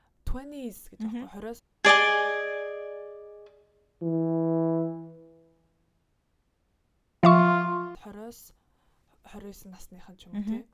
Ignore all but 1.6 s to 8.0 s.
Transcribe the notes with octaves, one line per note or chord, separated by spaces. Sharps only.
G#4 D5 D#5 G#5
E3
F3 F4 E5 C#6